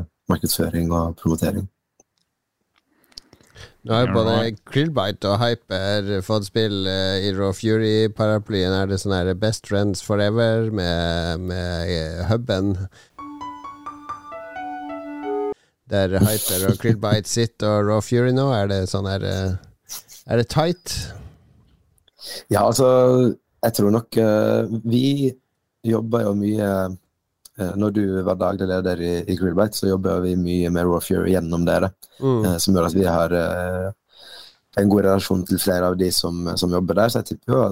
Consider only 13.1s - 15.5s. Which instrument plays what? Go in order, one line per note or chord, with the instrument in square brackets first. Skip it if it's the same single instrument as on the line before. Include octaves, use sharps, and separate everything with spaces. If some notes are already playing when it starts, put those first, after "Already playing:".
[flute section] D4 [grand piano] C#6
[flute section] D4 [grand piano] B5
[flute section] D4 [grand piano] C#6
[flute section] D4 [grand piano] D6
[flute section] D4 [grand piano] D6
[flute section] B4 [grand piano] E5
[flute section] D4 [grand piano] F#5
[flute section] D4
[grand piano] E5
[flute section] D4
[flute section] G#4 [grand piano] F#5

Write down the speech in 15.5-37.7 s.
Der Hyper og Krillbite sitter og Raw Fury nå? Er det sånn her eh, Er det tight? Ja, altså Jeg tror nok uh, Vi jobber jo mye uh, Når du var daglig leder i, i Krillbite, så jobber vi mye med Raw Fury gjennom dere, mm. som gjør at vi har en god relasjon til flere av de som, som, jobber der, så jeg tipper jo